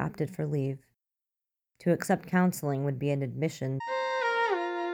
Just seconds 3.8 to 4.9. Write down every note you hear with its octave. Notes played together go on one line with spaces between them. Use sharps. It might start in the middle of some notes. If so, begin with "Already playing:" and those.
Already playing: A#5
C5
A#4
F4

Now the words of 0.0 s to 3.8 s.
opted for leave. To accept counseling would be an admission